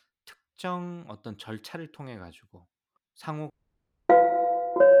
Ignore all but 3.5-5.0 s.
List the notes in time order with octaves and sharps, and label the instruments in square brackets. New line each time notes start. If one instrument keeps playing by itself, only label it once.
[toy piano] F#4 B4 F5
F#4 C#5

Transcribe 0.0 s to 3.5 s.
특정 어떤 절차를 통해 가지고 상호